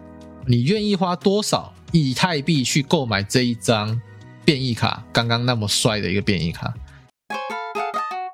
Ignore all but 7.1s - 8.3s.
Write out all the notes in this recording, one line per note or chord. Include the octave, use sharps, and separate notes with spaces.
C5 C#5 G#5
A4 F5 B5
G#4 A4 F5 F#5
D#5 F5 A5
F#4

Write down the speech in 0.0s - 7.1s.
你愿意花多少以太币去购买这一张变异卡？刚刚那么帅的一个变异卡，